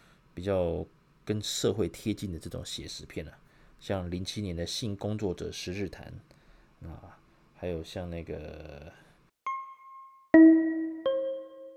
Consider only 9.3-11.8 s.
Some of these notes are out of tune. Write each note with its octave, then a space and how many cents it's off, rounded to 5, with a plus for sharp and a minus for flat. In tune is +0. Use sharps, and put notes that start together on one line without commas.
C6 +40
E4 -40
C5 +40